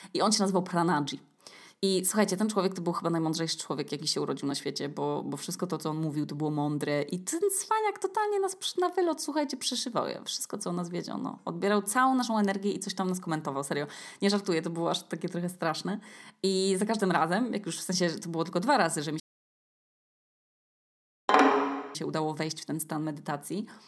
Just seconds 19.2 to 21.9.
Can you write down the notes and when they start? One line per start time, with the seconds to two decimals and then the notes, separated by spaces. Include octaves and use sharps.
21.29 G#3
21.34 D3
21.39 C#3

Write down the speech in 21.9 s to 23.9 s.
się udało wejść w ten stan medytacji,